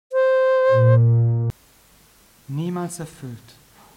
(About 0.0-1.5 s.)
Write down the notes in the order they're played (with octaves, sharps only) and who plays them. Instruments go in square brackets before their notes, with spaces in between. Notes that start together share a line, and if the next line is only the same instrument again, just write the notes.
[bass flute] C5
[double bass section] A#2